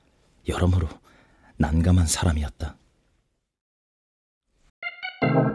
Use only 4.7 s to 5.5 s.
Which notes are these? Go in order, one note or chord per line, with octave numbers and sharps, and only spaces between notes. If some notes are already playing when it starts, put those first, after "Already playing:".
F5
F#5
C3 D#3 A3 C4 F5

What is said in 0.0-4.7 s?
여러모로 난감한 사람이었다.